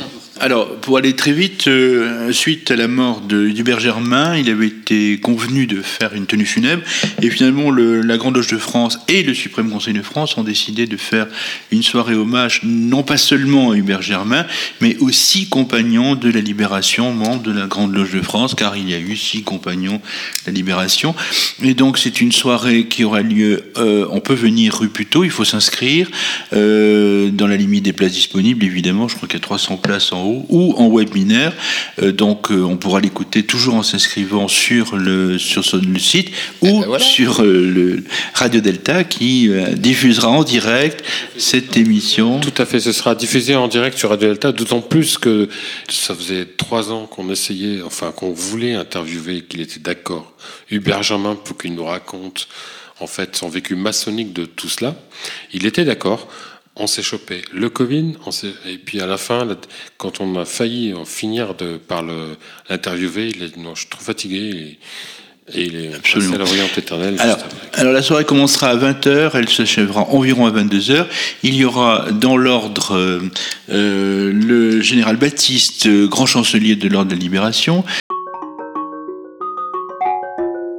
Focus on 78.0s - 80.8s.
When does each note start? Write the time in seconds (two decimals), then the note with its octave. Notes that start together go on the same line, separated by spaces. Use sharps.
78.10 F#4 C#6
78.27 C#5
78.34 A#5
78.42 D#4 C6
78.59 A#4 C#5 A#5
78.75 D#4 C#6
78.92 A#4 C#5
79.08 F#4
79.25 C5
79.41 F#4 D#6
79.57 C5 D#6
79.74 F#4 C#6
79.89 C#5 C6
80.01 F#5
80.05 F#4 G#5
80.23 C#5
80.38 F4 D#5
80.54 C5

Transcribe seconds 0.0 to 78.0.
Alors, pour aller très vite, euh, suite à la mort d'Hubert Germain, il avait été convenu de faire une tenue funèbre, et finalement, le- la Grande Loge de France et le Suprême Conseil de France ont décidé de faire une soirée hommage, non pas seulement à Hubert Germain, mais aux six compagnons de la Libération, membres de la Grande Loge de France, car il y a eu six compagnons de la Libération. Et donc, c'est une soirée qui aura lieu, euh, on peut venir rue Puteaux, il faut s'inscrire, euh, dans la limite des places disponibles, évidemment, je crois qu'il y a 300 places en haut, ou en webinaire. Euh, donc, euh, on pourra l'écouter toujours en s'inscrivant sur le, sur son, le site ou sur euh, le Radio Delta qui euh, diffusera en direct cette émission. Tout à fait, ce sera diffusé en direct sur Radio Delta, d'autant plus que ça faisait trois ans qu'on essayait, enfin qu'on voulait interviewer, qu'il était d'accord, Hubert Germain, pour qu'il nous raconte en fait son vécu maçonnique de tout cela. Il était d'accord. On s'est chopé le Covid, on et puis à la fin, quand on a failli finir de par l'interviewer, il a dit non, je suis trop fatigué et il est à juste Alors, alors la soirée commencera à 20h, elle s'achèvera environ à 22h. Il y aura dans l'ordre euh, euh, le général Baptiste, euh, grand chancelier de l'ordre de la Libération,